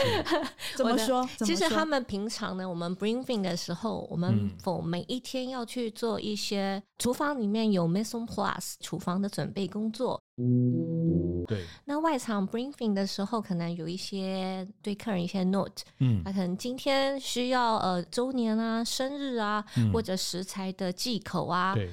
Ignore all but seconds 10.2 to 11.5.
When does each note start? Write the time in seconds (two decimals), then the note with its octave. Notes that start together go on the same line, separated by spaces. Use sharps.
10.38 B2
10.72 E3
11.07 F2